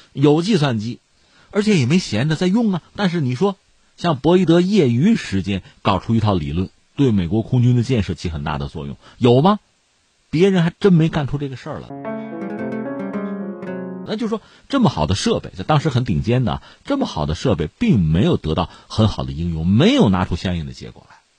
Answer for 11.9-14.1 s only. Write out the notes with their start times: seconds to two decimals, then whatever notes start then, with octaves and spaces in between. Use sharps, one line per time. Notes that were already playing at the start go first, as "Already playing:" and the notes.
Already playing: C#3
12.05 A3
12.32 E3
12.41 G3
12.50 G#3
12.59 C3 A3
12.72 A3
12.85 C#4
12.99 G3
13.13 G3 G#3
13.40 F3
13.62 G3
13.67 C3 F#3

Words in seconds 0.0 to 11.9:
有计算机，而且也没闲着在用啊。但是你说。像博伊德业余时间搞出一套理论，对美国空军的建设起很大的作用，有吗？别人还真没干出这个事儿了。